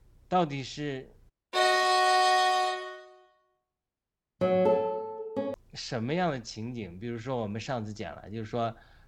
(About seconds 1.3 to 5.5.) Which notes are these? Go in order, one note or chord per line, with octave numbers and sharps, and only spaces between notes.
F#4 D#5
F#3
A4
C#4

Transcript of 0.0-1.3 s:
到底是。